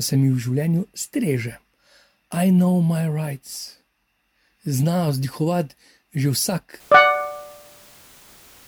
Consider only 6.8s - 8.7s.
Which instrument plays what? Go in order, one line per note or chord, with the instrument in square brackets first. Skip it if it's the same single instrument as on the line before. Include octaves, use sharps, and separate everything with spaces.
[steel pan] D5 F#5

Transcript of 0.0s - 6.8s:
se mi v življenju streže. I know my rights. Zna vzdihovati že vsak